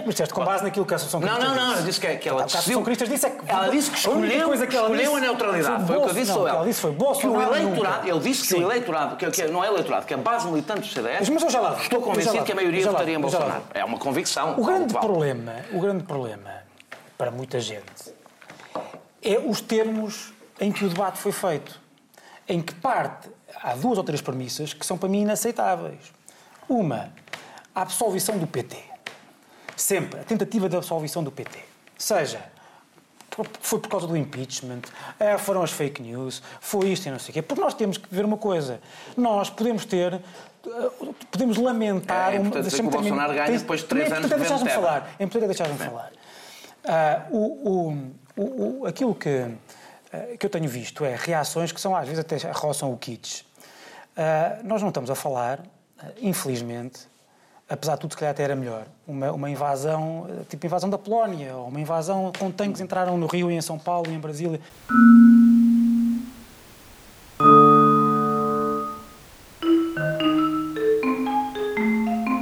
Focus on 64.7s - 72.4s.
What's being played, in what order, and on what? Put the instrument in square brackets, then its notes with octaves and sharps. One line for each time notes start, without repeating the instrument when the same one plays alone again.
[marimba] A#3 C4 E6 F#6
[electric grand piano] D3 A3 [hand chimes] D#6
[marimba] E4
D#3
D#4
E6
A4
C4
G#5
G#4
A3
F5
C4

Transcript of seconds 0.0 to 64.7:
Mas disseste com base naquilo que a Associação Cristas Não, não, não, eu disse que, que ela decidiu. A Associação Cristas disse é que. Ela disse que escolheu, coisa que ela escolheu a neutralidade. Foi o que eu disse, não, ela disse foi Bolsonaro. Que o eleitorado, ele disse que o eleitorado, que, que não é eleitorado, que a base militante do CDS. Mas eu já lá. Estou convencido que a maioria votaria em Bolsonaro. É uma convicção. O grande problema, o grande problema para muita gente é os termos em que o debate foi feito. Em que parte, há duas ou três premissas que são para mim inaceitáveis. Uma, a absolvição do PT. Sempre, a tentativa de absolvição do PT. Seja, foi por causa do impeachment, foram as fake news, foi isto e não sei o quê. Porque nós temos que ver uma coisa. Nós podemos ter, podemos lamentar... É, é importante que o Bolsonaro ganha depois de três é anos de falar. É importante deixar-me falar. Uh, o, o, o, aquilo que, uh, que eu tenho visto é reações que são às vezes até roçam o kitsch. Uh, nós não estamos a falar, infelizmente, apesar de tudo, se calhar até era melhor, uma, uma invasão, tipo invasão da Polónia, ou uma invasão com tanques entraram no Rio e em São Paulo e em Brasília